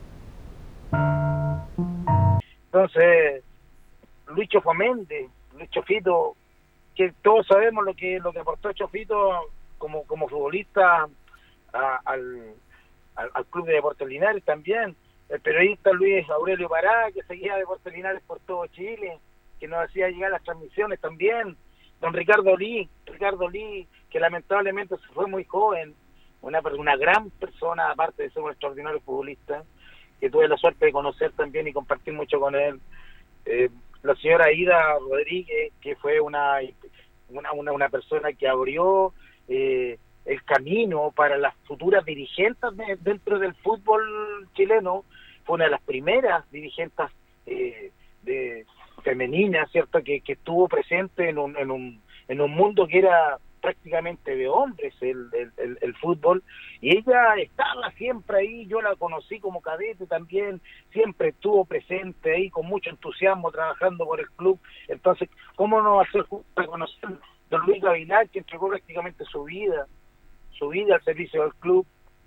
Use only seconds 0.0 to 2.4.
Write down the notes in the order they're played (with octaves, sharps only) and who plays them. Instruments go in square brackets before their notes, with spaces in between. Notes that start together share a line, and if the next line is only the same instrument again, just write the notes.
[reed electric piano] F2 D3 E5 A#5 F6
F3
G2 B2 D#3 E5 A#5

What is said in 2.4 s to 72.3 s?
Entonces, Luis Chofaméndez, Luis Chofito, que todos sabemos lo que lo que aportó Chofito como, como futbolista al, al, al Club de Deportes Linares también. El periodista Luis Aurelio Pará, que seguía Deportes Linares por todo Chile, que nos hacía llegar las transmisiones también. Don Ricardo Lee, Ricardo Lee, que lamentablemente se fue muy joven, una, una gran persona, aparte de ser un extraordinario futbolista, que tuve la suerte de conocer también y compartir mucho con él. Eh, la señora Ida Rodríguez, que fue una, una, una, una persona que abrió eh, el camino para las futuras dirigentes de- dentro del fútbol chileno, fue una de las primeras dirigentes eh, de femenina, ¿cierto? Que, que estuvo presente en un, en, un, en un mundo que era prácticamente de hombres el, el, el- fútbol y ella estaba siempre ahí, yo la conocí como cadete también, siempre estuvo presente ahí con mucho entusiasmo trabajando por el club, entonces, ¿cómo no hacer reconocer don Luis Gavilar que entregó prácticamente su vida, su vida al servicio del club?